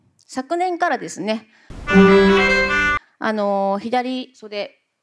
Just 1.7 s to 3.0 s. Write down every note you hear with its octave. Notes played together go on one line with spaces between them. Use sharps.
G3 D4
E4
F#4
C5
C5
D4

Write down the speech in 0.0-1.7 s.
昨年からですね